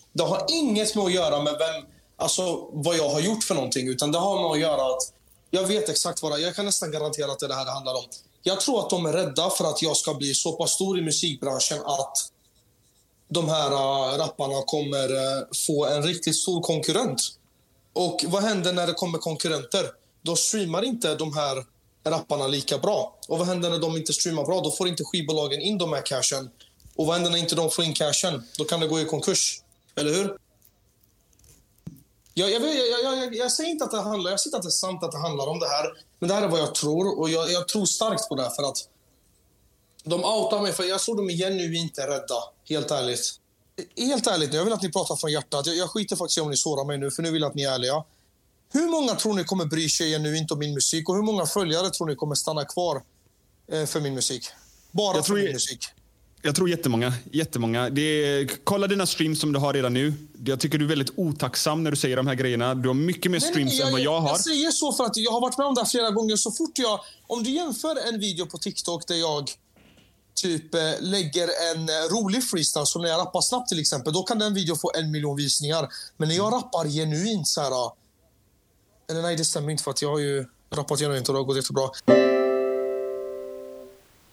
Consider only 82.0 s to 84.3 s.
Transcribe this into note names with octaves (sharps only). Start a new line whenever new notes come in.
C4 G4 D5 E5